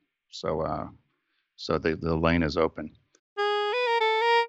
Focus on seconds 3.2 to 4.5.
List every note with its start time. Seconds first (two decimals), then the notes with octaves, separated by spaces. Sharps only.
3.38 G#4
3.73 B4
3.87 A#4
4.01 A4
4.21 A#4